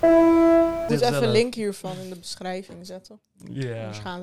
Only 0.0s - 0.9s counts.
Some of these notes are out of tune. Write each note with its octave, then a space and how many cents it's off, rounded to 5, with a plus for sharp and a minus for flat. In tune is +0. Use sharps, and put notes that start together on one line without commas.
E4 +10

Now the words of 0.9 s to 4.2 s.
moet zichzelf. even een link hiervan in de beschrijving zetten. Ja. Anders gaan